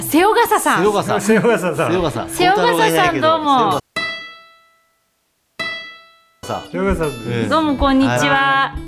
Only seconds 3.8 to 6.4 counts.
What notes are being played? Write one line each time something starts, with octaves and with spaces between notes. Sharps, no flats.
E5
E5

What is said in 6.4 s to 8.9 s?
瀬尾笠。さん、ええどうもこんにちは。